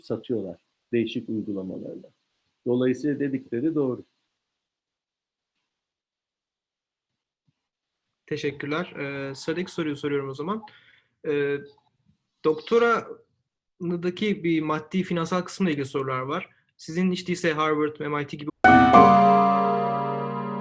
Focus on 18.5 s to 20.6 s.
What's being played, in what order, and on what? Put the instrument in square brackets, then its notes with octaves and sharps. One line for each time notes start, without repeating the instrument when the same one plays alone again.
[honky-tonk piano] A#1 E2 C3 [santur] F#5 D6
[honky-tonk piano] C#3 G3 A#3 [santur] F5 C6 D6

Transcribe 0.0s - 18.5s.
satıyorlar değişik uygulamalarla. Dolayısıyla dedikleri doğru. Teşekkürler. Ee, sıradaki soruyu soruyorum o zaman. Ee, doktoradaki bir maddi finansal kısımla ilgili sorular var. Sizin işte ise Harvard, MIT gibi